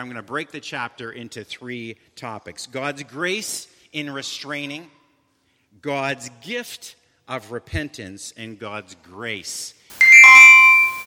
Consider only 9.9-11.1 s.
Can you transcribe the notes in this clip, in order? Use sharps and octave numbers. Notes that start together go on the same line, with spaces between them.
C7
D7
C6
D7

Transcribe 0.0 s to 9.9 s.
I'm going to break the chapter into three topics God's grace in restraining, God's gift of repentance, and God's grace